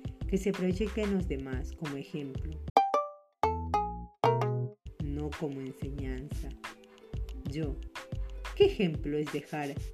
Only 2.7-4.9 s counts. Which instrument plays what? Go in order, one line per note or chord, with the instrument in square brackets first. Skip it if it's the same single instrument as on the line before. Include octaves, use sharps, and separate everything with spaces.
[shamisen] G5
D5
[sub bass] E2 [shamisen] A4
[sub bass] A#1 [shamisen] G#4
[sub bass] B2 [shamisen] A3 A#4
[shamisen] G#3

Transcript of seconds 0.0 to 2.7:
que se proyecta en los demás como ejemplo,